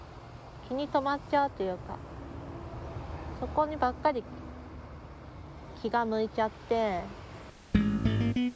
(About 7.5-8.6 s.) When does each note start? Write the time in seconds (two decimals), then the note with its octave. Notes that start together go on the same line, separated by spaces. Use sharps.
7.74 A1 G#2 G#3
8.05 A1 G#2 A3
8.20 A#3
8.36 B3